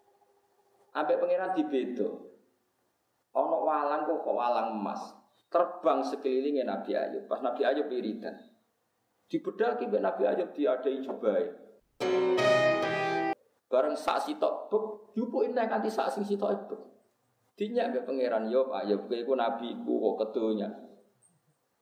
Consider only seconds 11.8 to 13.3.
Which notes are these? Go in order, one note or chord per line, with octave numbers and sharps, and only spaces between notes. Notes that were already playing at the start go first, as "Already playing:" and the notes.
F#3 G3 C4
C3 E3 G#3 D#5
E3 G4